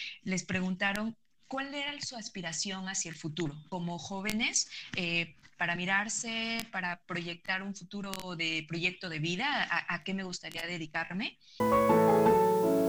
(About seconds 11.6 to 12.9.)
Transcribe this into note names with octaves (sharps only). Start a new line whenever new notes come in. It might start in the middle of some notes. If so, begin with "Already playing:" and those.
Already playing: A2 B4 B5
C#5 C#6
E3 A3 A4 A5
G#4 G#5
F#3 A4 A5
C#4 E4